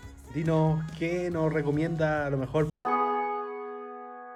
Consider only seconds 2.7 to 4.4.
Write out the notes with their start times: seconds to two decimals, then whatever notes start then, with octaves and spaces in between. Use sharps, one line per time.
2.85 B3 G#4 C#6